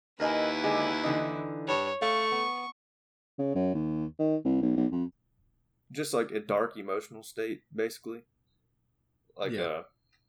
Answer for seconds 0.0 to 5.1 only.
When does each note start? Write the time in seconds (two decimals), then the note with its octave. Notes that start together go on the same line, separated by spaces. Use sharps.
0.20 D#2 E4 A#4 B4 D#5 G#5
0.64 D3 G#3 G#5
1.04 D3 E3 D#4
1.68 G2 C#5
2.02 A3 F5 C#6
2.32 B3
3.38 C#3
3.55 F#2
3.74 D#2
4.19 D#3
4.45 C2
4.62 B1
4.76 B1
4.91 F2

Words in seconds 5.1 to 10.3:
just like a dark emotional state basically like Yeah. uh